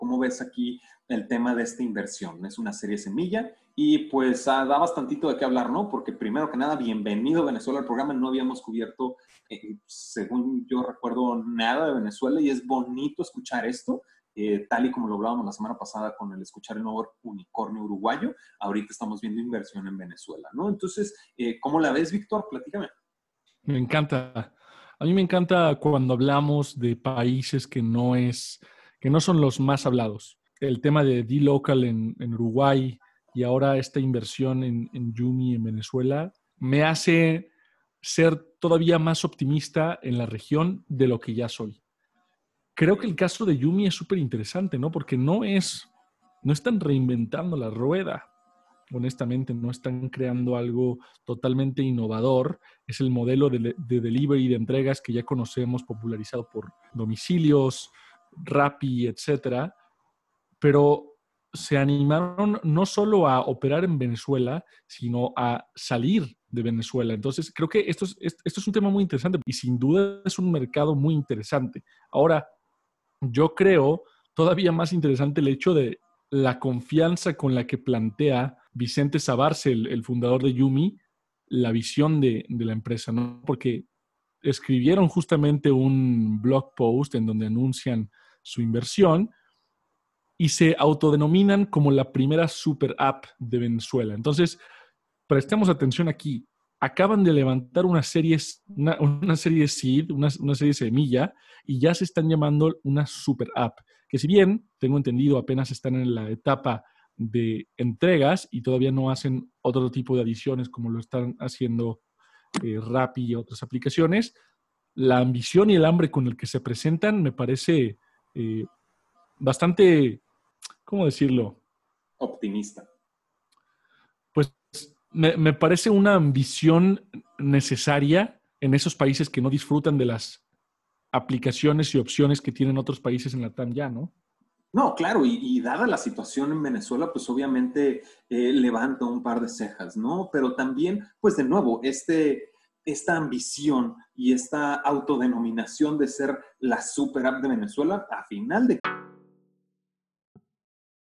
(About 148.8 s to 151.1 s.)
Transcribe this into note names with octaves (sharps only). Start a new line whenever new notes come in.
D3 F#3 A#3 B3 F#4 G#4